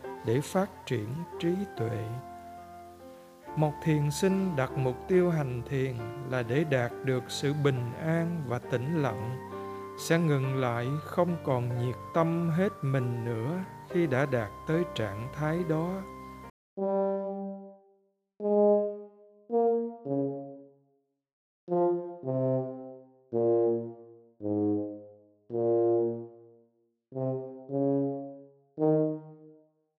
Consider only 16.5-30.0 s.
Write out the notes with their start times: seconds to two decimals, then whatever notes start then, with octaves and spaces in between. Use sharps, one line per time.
16.78 G3
18.41 G#3
19.51 A#3
20.06 C#3
21.69 F3
22.24 C3
23.33 A#2
24.42 G#2
25.51 A#2
27.15 C3
27.70 C#3
28.79 D#3